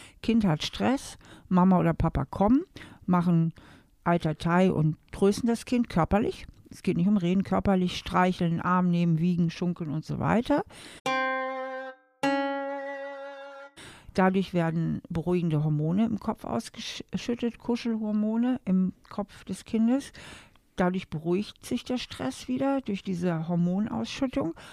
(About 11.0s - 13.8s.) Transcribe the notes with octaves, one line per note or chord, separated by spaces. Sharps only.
C4
C#4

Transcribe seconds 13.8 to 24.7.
Dadurch werden beruhigende Hormone im Kopf ausgeschüttet, Kuschelhormone im Kopf des Kindes. Dadurch beruhigt sich der Stress wieder durch diese Hormonausschüttung.